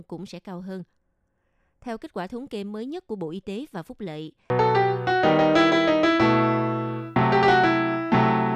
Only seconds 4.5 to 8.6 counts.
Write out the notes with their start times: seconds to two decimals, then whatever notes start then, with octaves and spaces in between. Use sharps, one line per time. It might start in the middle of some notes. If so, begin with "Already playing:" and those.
Already playing: B2 F#3 B3
4.59 A4
4.75 G4
5.07 F#4
5.23 D#3 G3 B3 D#4
5.39 D#4
5.55 E4
5.72 E4
5.87 D#4
6.03 E4
6.19 B2 A3 E4
7.16 C3 F#3 A3
7.32 G4
7.43 G4
7.48 F#4
7.63 E4
8.12 C3 F#3 A3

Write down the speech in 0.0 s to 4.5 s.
cũng sẽ cao hơn. Theo kết quả thống kê mới nhất của Bộ Y tế và Phúc Lợi,